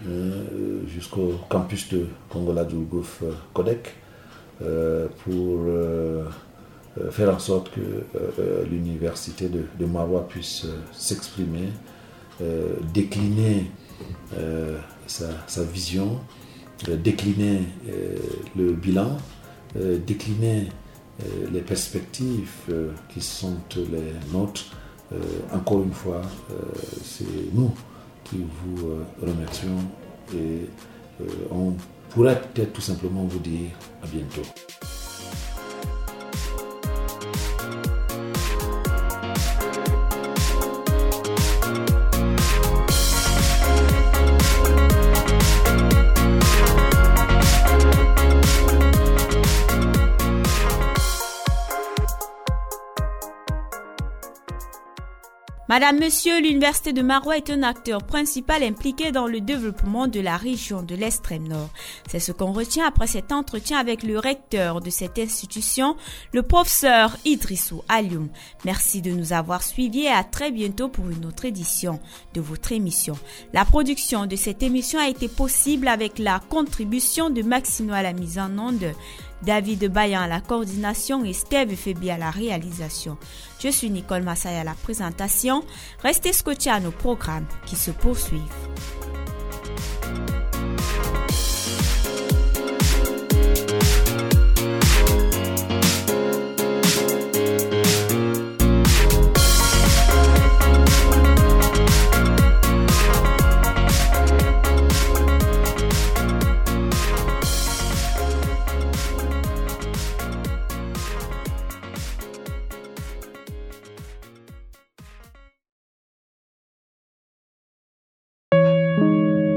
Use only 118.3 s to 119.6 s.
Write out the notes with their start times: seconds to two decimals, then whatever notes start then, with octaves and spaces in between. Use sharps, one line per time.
118.52 E3 C#5
118.98 G#3 D#4